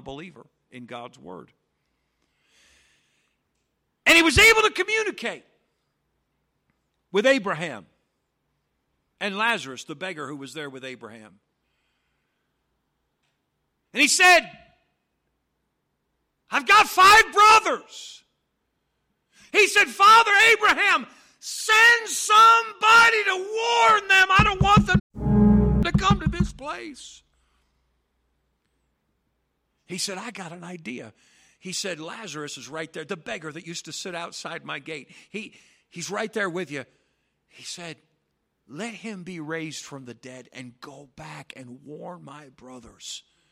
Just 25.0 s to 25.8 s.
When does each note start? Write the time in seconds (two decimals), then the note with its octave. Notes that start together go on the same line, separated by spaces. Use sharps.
25.16 B1 B2 D3 G#3